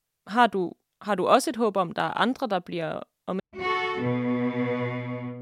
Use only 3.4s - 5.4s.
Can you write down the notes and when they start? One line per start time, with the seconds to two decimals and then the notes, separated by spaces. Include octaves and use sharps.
3.59 F#4 A4
3.99 B2